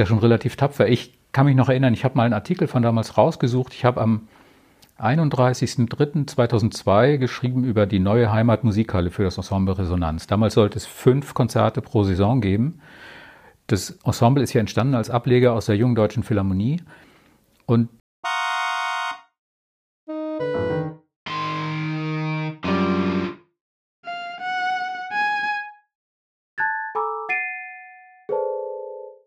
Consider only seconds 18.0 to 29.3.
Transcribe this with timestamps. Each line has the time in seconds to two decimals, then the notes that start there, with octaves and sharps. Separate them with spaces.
18.24 F5 F#5 A#5 C6 C#6 D#6
20.08 D#4
20.39 D3 B4
20.54 A1 F#2 A4
20.69 D3 D#3
21.27 D#3 C6
22.64 F#2 D3 G3 F4
24.05 F5
24.41 F#5
25.13 G#5
26.58 A5 F#6 G#6 A6
26.95 A4 G#5 A#5 B5 D6 E6
27.29 F#5 A6 C7 D7 D#7
28.29 G#4 A4 B4 C5 D5 A5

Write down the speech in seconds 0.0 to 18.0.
ja schon relativ tapfer. Ich kann mich noch erinnern, ich habe mal einen Artikel von damals rausgesucht. Ich habe am 31.03.2002 geschrieben über die neue Heimatmusikhalle für das Ensemble Resonanz. Damals sollte es fünf Konzerte pro Saison geben. Das Ensemble ist ja entstanden als Ableger aus der Jungen Deutschen Philharmonie. Und